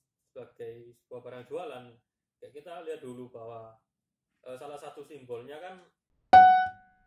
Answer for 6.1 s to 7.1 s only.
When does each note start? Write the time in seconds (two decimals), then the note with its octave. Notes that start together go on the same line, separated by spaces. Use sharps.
6.33 F#5